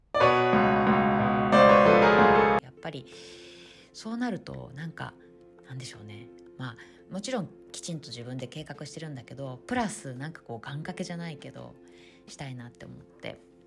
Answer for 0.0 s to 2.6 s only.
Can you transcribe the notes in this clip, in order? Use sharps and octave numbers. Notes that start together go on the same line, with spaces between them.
D5
B2 B4 C#5
C#2
C#2
B2
C#2 C5 D5
B4 C#5
F3 A4 B4
G#4 A#4
C#2 G#4
A4